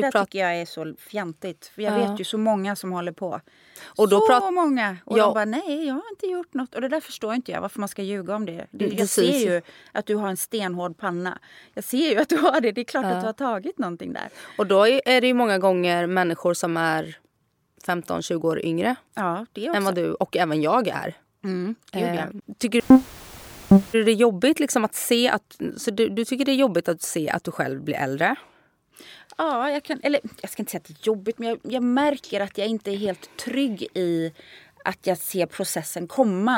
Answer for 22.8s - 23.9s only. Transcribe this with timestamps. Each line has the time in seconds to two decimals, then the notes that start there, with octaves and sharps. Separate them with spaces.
22.90 C4
23.71 G3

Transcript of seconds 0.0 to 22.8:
där tycker jag är så fjantigt. För jag Ja. vet ju så många som håller på. Och då så många! Och Ja. de bara, nej jag har inte gjort något. Och det där förstår inte jag varför man ska ljuga om det. Det jag ser ju. att du har en stenhård panna. Jag ser ju att du har det. Det är klart att du har tagit någonting där. Och då är det ju många gånger människor som är 15-20 år yngre Ja, det också. än vad du och även jag är. Mm, ja. Eh, tycker